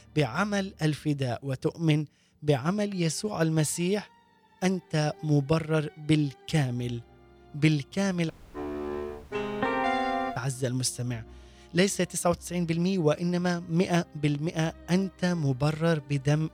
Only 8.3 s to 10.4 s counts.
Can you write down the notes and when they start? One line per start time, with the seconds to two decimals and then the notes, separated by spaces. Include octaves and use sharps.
8.54 D2
9.31 C3 G#3
9.63 C#3 A3 C4 G4 A#4
9.84 B3 F5